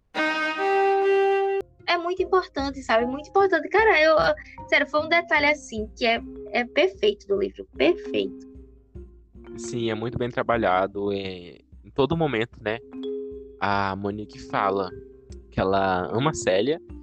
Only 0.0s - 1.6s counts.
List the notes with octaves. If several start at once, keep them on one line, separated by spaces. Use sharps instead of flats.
D#4
G4
G4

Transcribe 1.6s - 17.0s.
é muito importante, sabe? Muito importante. Cara, eu, sério, foi um detalhe assim que é, é perfeito do livro, perfeito. Sim, é muito bem trabalhado. é, Em todo momento, né? A Monique fala que ela ama Célia.